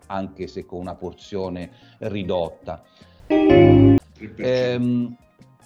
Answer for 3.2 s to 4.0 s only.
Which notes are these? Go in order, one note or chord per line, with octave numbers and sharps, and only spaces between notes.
D#4 G4
G#1 G#2 D#3 C#4 F4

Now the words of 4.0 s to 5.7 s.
Ehm,